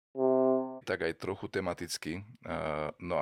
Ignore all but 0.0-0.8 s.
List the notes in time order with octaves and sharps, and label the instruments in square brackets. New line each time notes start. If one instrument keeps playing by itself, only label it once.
[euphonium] C3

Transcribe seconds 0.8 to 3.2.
tak aj trochu tematicky. No